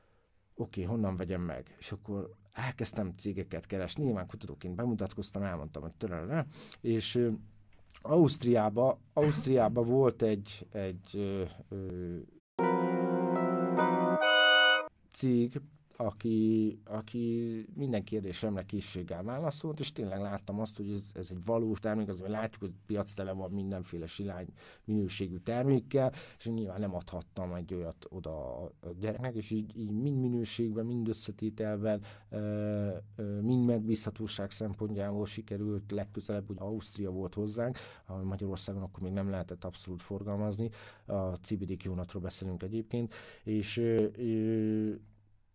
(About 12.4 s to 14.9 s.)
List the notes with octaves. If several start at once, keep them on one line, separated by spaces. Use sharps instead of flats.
F3 F#3 C4 A#4 B4
E5
D#4 B4 D6
C5 F#5 D#6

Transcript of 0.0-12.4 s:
Oké, okay, honnan vegyem meg? És akkor elkezdtem cégeket keresni, nyilván kutatóként bemutatkoztam, elmondtam, hogy törölre, és Ausztriába, Ausztriába volt egy, egy ö, ö,